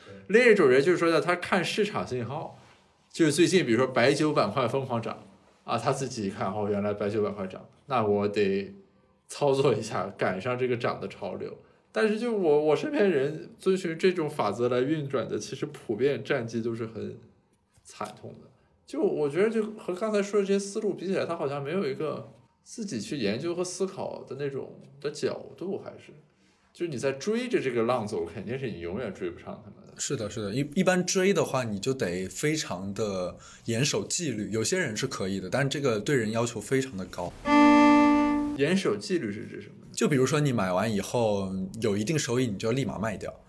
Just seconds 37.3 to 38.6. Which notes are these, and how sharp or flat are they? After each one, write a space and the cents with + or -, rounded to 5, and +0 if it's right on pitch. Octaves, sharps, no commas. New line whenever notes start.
A#3 +30 D4 +0